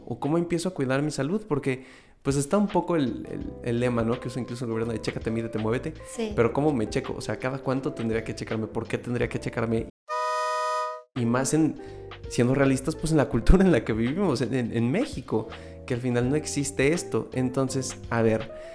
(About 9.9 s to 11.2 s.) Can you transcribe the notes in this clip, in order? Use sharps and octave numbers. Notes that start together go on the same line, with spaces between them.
B4 D#5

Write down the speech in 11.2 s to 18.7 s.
Y más en, siendo realistas, pues en la cultura en la que vivimos, en, México, que al final no existe esto. Entonces, a ver,